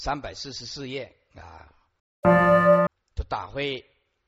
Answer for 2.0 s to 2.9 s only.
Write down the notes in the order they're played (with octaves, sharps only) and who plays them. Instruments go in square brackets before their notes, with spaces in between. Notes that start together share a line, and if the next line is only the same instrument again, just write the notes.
[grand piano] F3 [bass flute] D5